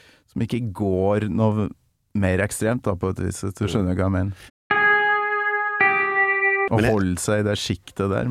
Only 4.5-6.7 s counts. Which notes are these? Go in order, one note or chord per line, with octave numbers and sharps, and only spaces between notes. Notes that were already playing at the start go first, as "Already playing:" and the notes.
G#4
G4